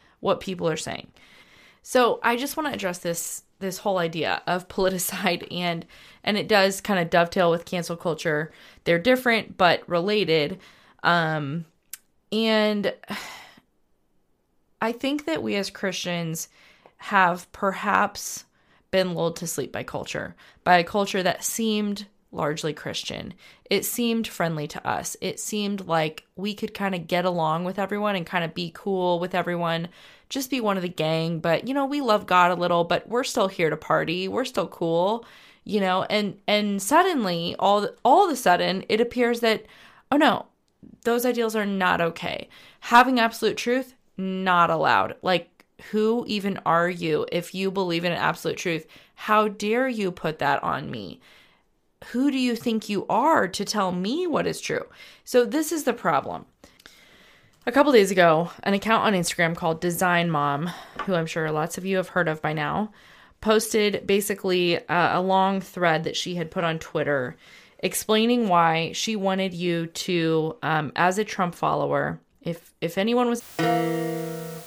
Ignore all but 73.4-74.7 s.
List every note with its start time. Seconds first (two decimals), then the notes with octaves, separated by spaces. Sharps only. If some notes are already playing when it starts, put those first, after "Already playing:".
73.59 E3 A#3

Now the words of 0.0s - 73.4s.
what people are saying. So, I just want to address this this whole idea of politicide and and it does kind of dovetail with cancel culture. They're different but related. Um and I think that we as Christians have perhaps been lulled to sleep by culture, by a culture that seemed largely Christian. It seemed friendly to us. It seemed like we could kind of get along with everyone and kind of be cool with everyone, just be one of the gang. But, you know, we love God a little, but we're still here to party. We're still cool, you know, and, and suddenly, all, all of a sudden, it appears that, oh no, those ideals are not okay. Having absolute truth, not allowed. Like, who even are you if you believe in an absolute truth? How dare you put that on me? Who do you think you are to tell me what is true? So, this is the problem. A couple days ago, an account on Instagram called Design Mom, who I'm sure lots of you have heard of by now, posted basically a, long thread that she had put on Twitter explaining why she wanted you to, um, as a Trump follower, if if anyone was